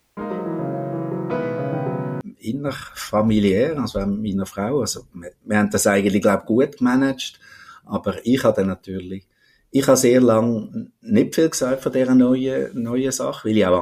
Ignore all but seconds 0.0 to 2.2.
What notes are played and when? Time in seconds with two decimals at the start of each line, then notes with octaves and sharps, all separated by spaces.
0.17 G#3 A#3 D#4 A#4
0.31 F#3
0.45 E3
0.59 C#3
0.73 C#3
0.92 E3
1.11 F#3
1.30 D#3 G#3 A#3 B3 E4 B4
1.43 B2
1.58 C#3
1.72 D#3
1.86 F#3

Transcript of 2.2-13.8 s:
innerfamiliär, also mit meiner Frau. Also wir, wir haben das eigentlich, glaube gut gemanagt. Aber ich habe dann natürlich ich habe sehr lange nicht viel gesagt von dieser neuen, neuen Sache, weil ich auch